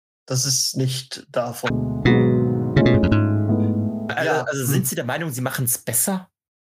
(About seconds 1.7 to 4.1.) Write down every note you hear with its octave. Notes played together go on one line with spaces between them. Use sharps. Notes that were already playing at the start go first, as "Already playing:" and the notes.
Already playing: D2 B2 D3 G#3 D4
G#1 G#2 B2 F#3 B3 F#4
A2 C#3 G#3 C#4 F4
B2
G#2
F2
G#2
A2 G#3 B3